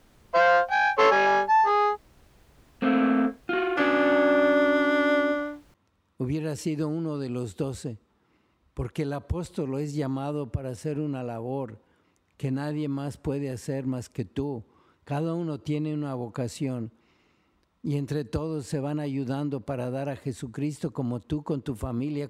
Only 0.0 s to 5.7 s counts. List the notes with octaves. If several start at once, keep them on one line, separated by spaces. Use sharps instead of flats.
C5 F5
G5 G#5
A4 C#5 C6
G3 G#5
A5
G#4
A3 A#3 C4
F4 F#4
C#4 D4 F#4 D5